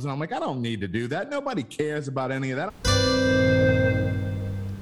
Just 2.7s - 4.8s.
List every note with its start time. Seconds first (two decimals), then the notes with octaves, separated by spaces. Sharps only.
2.85 A#1 G2 D#3 C4 B4 C5 D5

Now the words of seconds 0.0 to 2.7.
And I'm like, I don't need to do that. Nobody cares about any of that.